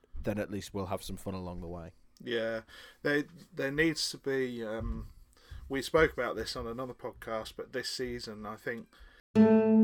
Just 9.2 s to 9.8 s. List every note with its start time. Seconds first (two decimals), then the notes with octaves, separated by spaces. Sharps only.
9.35 A3